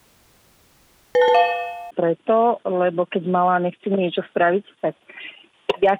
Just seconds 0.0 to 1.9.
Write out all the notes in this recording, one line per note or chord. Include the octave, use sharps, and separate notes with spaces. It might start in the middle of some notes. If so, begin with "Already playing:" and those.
B4
A5
B4
F5